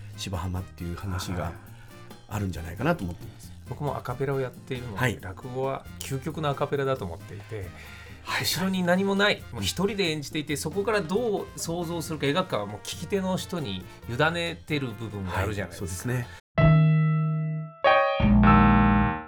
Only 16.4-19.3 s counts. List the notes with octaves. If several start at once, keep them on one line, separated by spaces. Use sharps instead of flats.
D#3 C#4 E5
C#5 D#5 G5
A#1 G#3
D#2 E6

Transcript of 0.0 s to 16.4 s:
芝浜っていう話はい。があるんじゃないかなと思っています。僕もアカペラをやっているので、はい。落語は究極のアカペラだと思っていて、後ろに何もないもう一人で演じていてそこからどう想像するか描くかはもう聞き手の人に委ねてる部分があるじゃないでか、そうですすね。